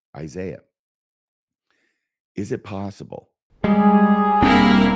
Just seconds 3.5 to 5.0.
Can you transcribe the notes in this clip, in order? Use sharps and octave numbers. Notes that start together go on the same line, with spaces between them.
G3 G#3 G#4
E1 A#3 C4 D4 E4 A#4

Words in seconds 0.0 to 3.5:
Isaiah? Is it possible